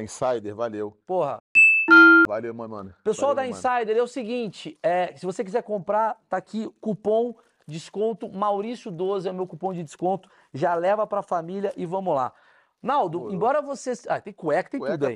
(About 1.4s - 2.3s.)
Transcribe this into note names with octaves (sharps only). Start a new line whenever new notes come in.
E7
E4 F6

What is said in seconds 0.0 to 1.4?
Insider, valeu. Porra.